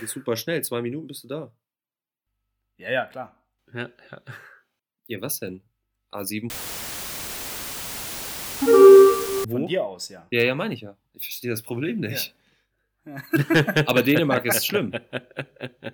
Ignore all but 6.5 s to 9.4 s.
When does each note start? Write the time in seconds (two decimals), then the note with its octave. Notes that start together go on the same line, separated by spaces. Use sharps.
8.62 C#4
8.67 A#4
8.73 G4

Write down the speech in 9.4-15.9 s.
hoch? Von dir aus, ja. Ja, ja, meine ich ja. Ich verstehe das Problem nicht. Aber Dänemark ist schlimm.